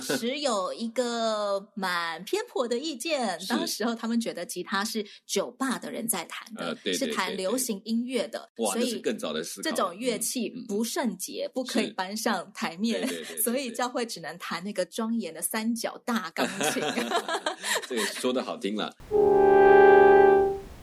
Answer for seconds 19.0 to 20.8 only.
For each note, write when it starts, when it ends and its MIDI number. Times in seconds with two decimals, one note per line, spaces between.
19.13 20.61 38
19.13 20.61 67
19.13 20.61 68